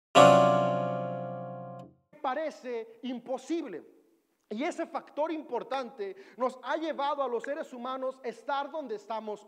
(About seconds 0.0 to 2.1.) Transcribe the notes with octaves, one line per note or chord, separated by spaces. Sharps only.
C3 F3 F#3 C#4 D4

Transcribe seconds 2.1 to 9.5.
parece imposible. Y ese factor importante nos ha llevado a los seres humanos a estar donde estamos